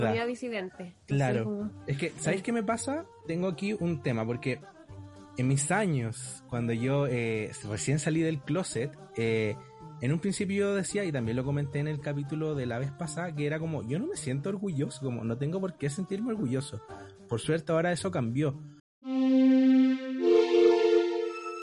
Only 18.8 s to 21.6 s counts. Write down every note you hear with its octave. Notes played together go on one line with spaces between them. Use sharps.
C4
F4 A4 A#4
E6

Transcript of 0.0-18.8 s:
Comunidad disidente. Claro. Como- Es que, ¿sabéis qué me pasa? Tengo aquí un tema, porque en mis años, cuando yo eh, recién salí del closet, eh, en un principio yo decía, y también lo comenté en el capítulo de la vez pasada, que era como, yo no me siento orgulloso, como no tengo por qué sentirme orgulloso. Por suerte ahora eso cambió.